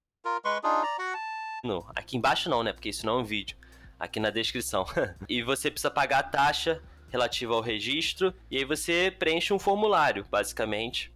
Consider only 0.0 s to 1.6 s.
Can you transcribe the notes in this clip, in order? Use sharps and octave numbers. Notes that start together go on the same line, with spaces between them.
F4 A#4
G#3 B4 C6 C#6
D4 D#4 F4 G#4
D5 A#5
F#4 F#5
A5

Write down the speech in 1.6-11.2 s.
No, aqui embaixo não, né? Porque isso não é um vídeo. Aqui na descrição. e você precisa pagar a taxa relativa ao registro e aí você preenche um formulário, basicamente.